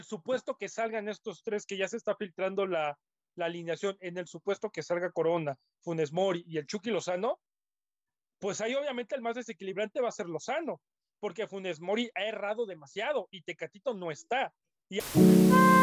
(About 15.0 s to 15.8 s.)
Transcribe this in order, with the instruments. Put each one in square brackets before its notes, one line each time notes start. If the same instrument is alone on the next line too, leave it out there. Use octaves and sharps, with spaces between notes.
[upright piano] D#3 F#3 A3
[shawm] C5